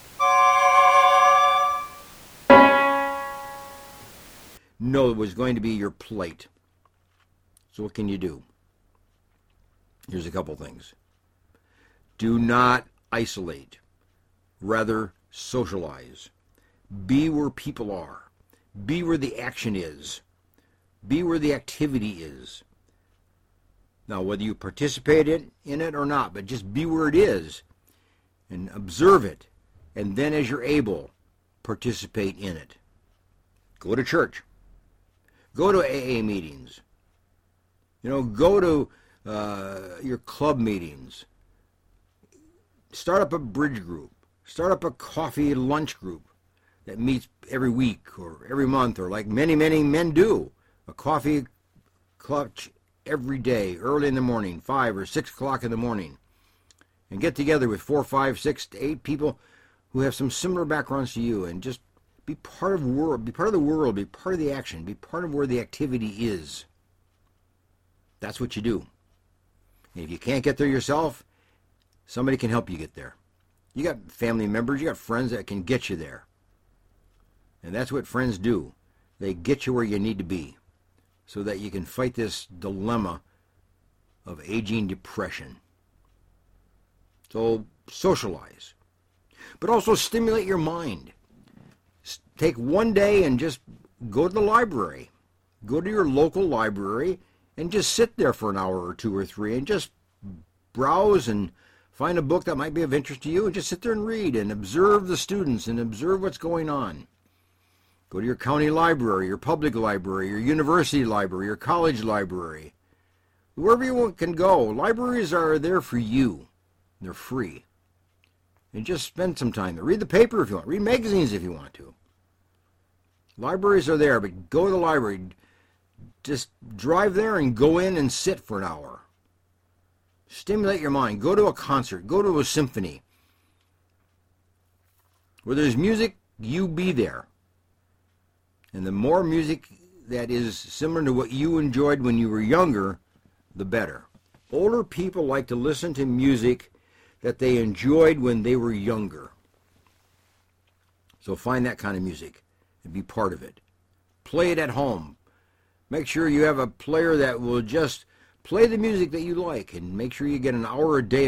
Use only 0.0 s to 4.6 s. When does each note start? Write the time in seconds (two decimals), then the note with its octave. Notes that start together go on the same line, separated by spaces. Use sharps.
0.20 C#5 F#5 C6 D6
2.50 C#4 B5